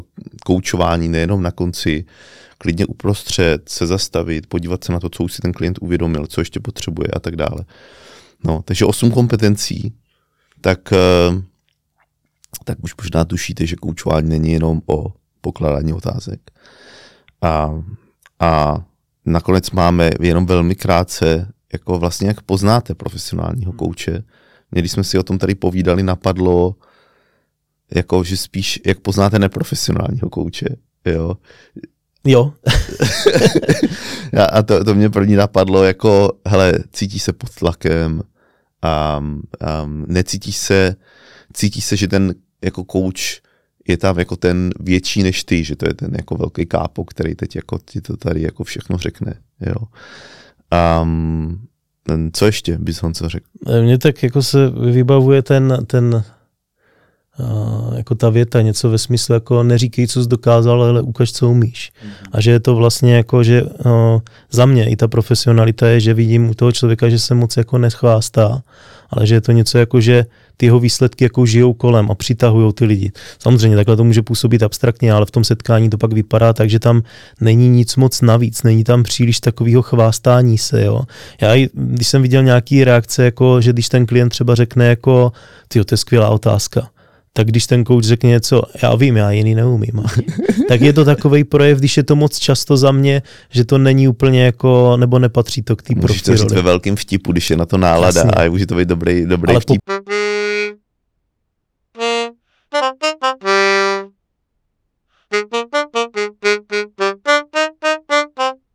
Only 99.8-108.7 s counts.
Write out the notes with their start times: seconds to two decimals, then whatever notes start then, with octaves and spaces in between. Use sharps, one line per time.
99.89 G3
100.09 G#3
101.97 A#3
102.74 D4
102.81 C4
103.03 D#4
103.23 C4
103.44 G3
105.33 G#3
105.53 A#3
105.74 D4
105.95 A#3
106.16 G#3
106.44 G#3
106.72 G#3
107.00 G3
107.28 D4
107.55 D#4
107.84 D#4
108.11 D4
108.39 C4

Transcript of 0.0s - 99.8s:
koučování, nejenom na konci, klidně uprostřed, se zastavit, podívat se na to, co už si ten klient uvědomil, co ještě potřebuje a tak dále. No, takže osm kompetencí, tak, uh, tak už možná tušíte, že koučování není jenom o pokládání otázek. A, a nakonec máme jenom velmi krátce, jako vlastně jak poznáte profesionálního kouče. Když jsme si o tom tady povídali, napadlo, jako, že spíš, jak poznáte neprofesionálního kouče, jo. Jo. a to, to mě první napadlo, jako, hele, cítíš se pod tlakem, um, um, necítíš se, cítíš se, že ten jako kouč je tam jako ten větší než ty, že to je ten jako velký kápo, který teď jako ti to tady jako všechno řekne, jo. Um, co ještě bys co řekl? Mně tak jako se vybavuje ten, ten Uh, jako ta věta, něco ve smyslu jako neříkej, co jsi dokázal, ale ukaž, co umíš. Mm-hmm. A že je to vlastně jako, že uh, za mě i ta profesionalita je, že vidím u toho člověka, že se moc jako neschvástá, ale že je to něco jako, že ty jeho výsledky jako žijou kolem a přitahují ty lidi. Samozřejmě takhle to může působit abstraktně, ale v tom setkání to pak vypadá tak, že tam není nic moc navíc, není tam příliš takového chvástání se. Jo. Já, když jsem viděl nějaký reakce, jako, že když ten klient třeba řekne jako, ty to je skvělá otázka, tak když ten coach řekne něco, já vím, já jiný neumím, tak je to takový projev, když je to moc často za mě, že to není úplně jako, nebo nepatří to k té Můžeš to říct ve velkém vtipu, když je na to nálada Jasně. a může to být dobrý, dobrý Ale vtípek.